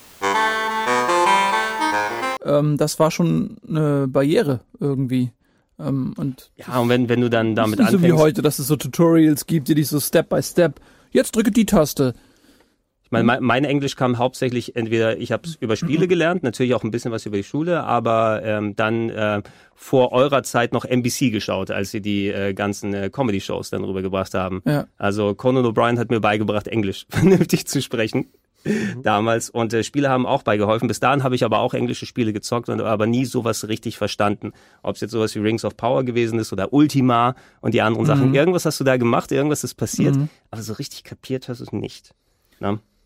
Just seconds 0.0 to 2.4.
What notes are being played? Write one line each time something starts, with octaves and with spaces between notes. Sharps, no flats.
G2
A3
A3
B2
F3
G3
A3
D#4
G#2
A#2
C4